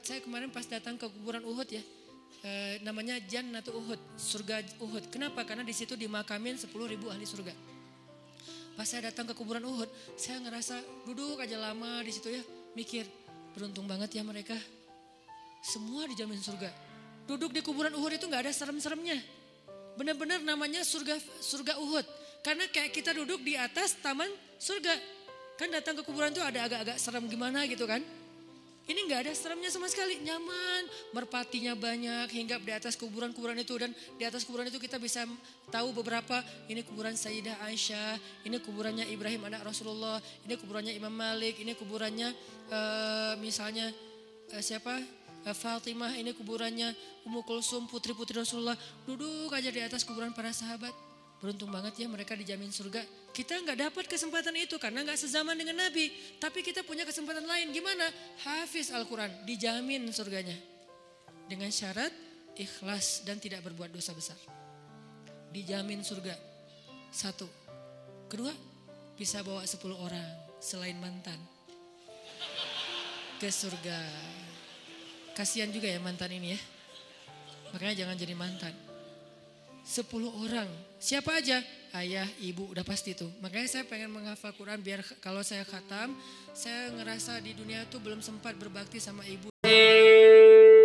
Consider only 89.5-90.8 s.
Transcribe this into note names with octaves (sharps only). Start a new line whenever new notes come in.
A3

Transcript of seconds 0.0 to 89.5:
Saya kemarin pas datang ke kuburan Uhud ya, e, namanya Jannatu Uhud, surga Uhud. Kenapa? Karena di situ dimakamin 10 ribu ahli surga. Pas saya datang ke kuburan Uhud, saya ngerasa duduk aja lama di situ ya, mikir beruntung banget ya mereka. Semua dijamin surga. Duduk di kuburan Uhud itu nggak ada serem-seremnya. Benar-benar namanya surga surga Uhud. Karena kayak kita duduk di atas taman surga. Kan datang ke kuburan tuh ada agak-agak serem gimana gitu kan. Ini nggak ada seremnya sama sekali, nyaman, merpatinya banyak, hingga di atas kuburan-kuburan itu dan di atas kuburan itu kita bisa tahu beberapa ini kuburan Sayyidah Aisyah, ini kuburannya Ibrahim anak Rasulullah, ini kuburannya Imam Malik, ini kuburannya uh, misalnya siapa uh, Fatimah, ini kuburannya Ummu Kulsum putri-putri Rasulullah, duduk aja di atas kuburan para sahabat, Beruntung banget ya mereka dijamin surga. Kita nggak dapat kesempatan itu karena nggak sezaman dengan Nabi. Tapi kita punya kesempatan lain. Gimana? Hafiz Al-Quran. Dijamin surganya. Dengan syarat ikhlas dan tidak berbuat dosa besar. Dijamin surga. Satu. Kedua, bisa bawa sepuluh orang selain mantan. Ke surga. Kasihan juga ya mantan ini ya. Makanya jangan jadi mantan. 10 orang. Siapa aja? Ayah, ibu, udah pasti tuh. Makanya saya pengen menghafal Quran biar kalau saya khatam, saya ngerasa di dunia tuh belum sempat berbakti sama ibu